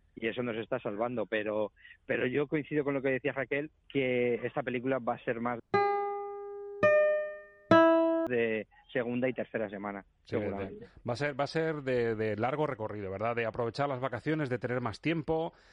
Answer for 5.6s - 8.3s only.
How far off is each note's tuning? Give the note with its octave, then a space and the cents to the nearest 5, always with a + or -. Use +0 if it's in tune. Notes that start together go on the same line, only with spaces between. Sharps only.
G#4 -45
D#5 -45
E4 -5